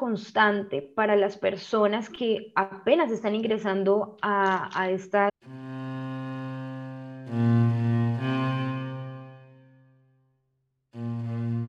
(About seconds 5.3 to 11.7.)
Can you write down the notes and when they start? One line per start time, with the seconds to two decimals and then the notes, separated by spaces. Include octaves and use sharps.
5.47 C3
7.29 A#2
7.75 A#2
8.20 C3
10.94 A#2
11.24 A#2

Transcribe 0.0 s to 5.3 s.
constante para las personas que apenas están ingresando a, esta